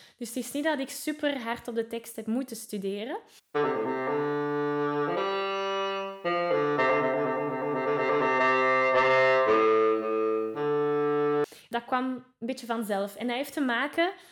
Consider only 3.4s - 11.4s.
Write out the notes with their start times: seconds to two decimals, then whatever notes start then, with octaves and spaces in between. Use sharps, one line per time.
3.55 D3
3.64 C3
3.75 A2
3.85 C3
4.08 D3
5.08 F3
5.17 G3
6.25 F3
6.52 D3
6.78 C3
6.91 D3
7.02 C3
7.14 D3
7.25 C3
7.37 D3
7.50 C3
7.63 D3
7.74 C3
7.86 D3
7.98 C3
8.10 D3
8.21 C3
8.40 C3
8.93 C3
9.47 A2
10.02 A2
10.56 D3